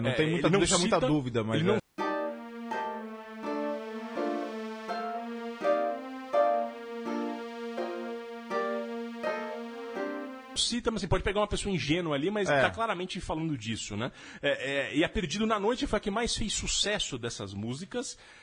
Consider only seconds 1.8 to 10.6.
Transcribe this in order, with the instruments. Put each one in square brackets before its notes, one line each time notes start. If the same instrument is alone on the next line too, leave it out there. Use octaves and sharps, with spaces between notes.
[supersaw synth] A#3 [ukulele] D#4 G4 D5 A5
[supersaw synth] A#3
[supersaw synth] A3 [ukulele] G4 C5 D#5 A5
[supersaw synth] A3 [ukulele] D4 A4 D5
[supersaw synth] A#3
[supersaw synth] A3 [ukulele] D4 F4 C5
[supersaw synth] A#3 [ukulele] A4 C5 F5
[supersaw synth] C4 [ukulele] D#4 G4 D5 F5
[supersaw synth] A#3 [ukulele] D#4 A4 D5 F5
[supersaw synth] A#3
[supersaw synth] A#3 [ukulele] D4 F4 A4
[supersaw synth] A#3 [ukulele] F4 C5 D#5 G5
[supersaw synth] A#3
[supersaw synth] A#3 [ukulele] G4 A#4 D5
[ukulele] A4 C5 D#5
[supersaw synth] C4
[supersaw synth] C4 [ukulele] D4 G4 C5